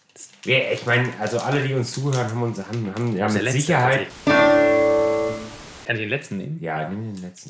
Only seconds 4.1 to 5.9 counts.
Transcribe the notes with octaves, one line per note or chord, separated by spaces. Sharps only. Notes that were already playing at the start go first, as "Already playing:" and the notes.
A2 D4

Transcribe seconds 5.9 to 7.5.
Kann ich den letzten nehmen? Ja, nimm den letzten.